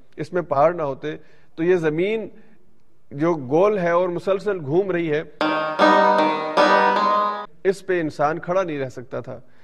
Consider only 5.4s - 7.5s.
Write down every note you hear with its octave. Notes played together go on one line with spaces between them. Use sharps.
D#3
G3 B3 D#4
D#3
G3 B3 D#4
G#3